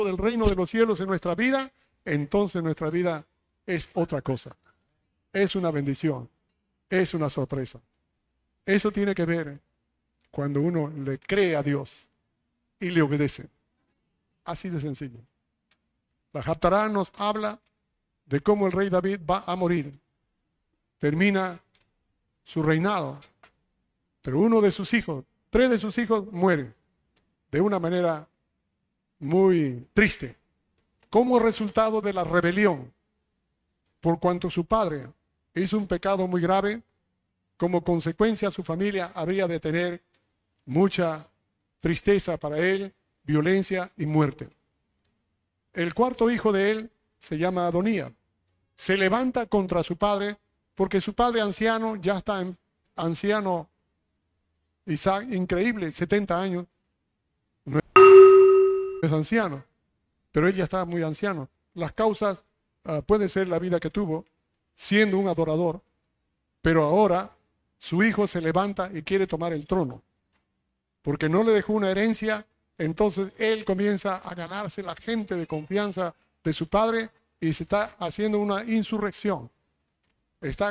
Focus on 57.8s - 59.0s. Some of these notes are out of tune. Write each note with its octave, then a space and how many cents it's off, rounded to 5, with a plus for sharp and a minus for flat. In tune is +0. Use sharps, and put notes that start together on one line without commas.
G4 -35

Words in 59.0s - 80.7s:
es anciano, pero él ya está muy anciano las causas uh, pueden ser la vida que tuvo siendo un adorador, pero ahora su hijo se levanta y quiere tomar el trono, porque no le dejó una herencia, entonces él comienza a ganarse la gente de confianza de su padre y se está haciendo una insurrección. Está